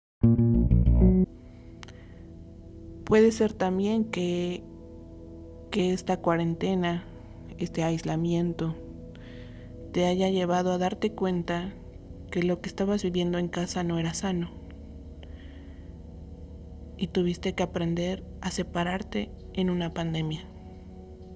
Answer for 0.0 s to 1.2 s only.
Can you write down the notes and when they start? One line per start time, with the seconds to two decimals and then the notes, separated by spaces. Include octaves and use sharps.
0.23 A#2
0.38 A#2
0.54 A#1
0.71 A#1
0.86 A#1
1.01 F#3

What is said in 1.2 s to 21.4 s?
Puede ser también que, que esta cuarentena, este aislamiento, te haya llevado a darte cuenta que lo que estabas viviendo en casa no era sano y tuviste que aprender a separarte en una pandemia.